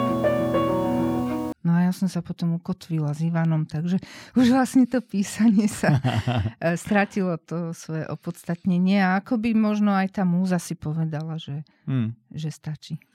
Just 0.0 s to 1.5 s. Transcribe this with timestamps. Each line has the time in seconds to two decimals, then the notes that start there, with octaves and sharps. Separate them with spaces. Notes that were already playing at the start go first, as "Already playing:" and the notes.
Already playing: B2 A3 C#5
0.09 E2
0.24 B2 D5
0.39 E2
0.54 E2 C#5
0.69 F#3
0.84 B2
1.00 E2
1.15 B3
1.30 D#4